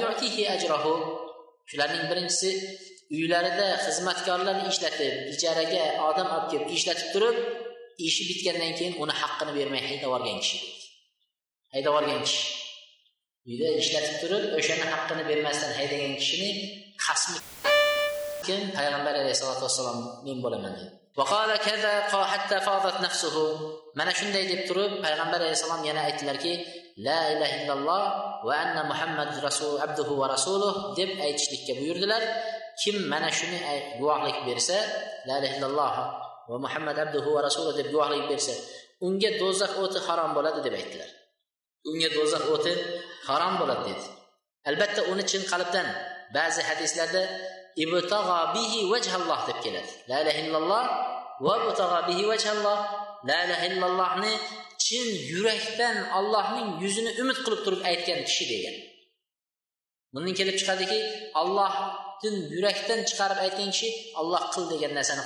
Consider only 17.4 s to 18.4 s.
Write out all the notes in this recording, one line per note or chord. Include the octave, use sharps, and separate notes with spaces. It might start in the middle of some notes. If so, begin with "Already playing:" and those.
D5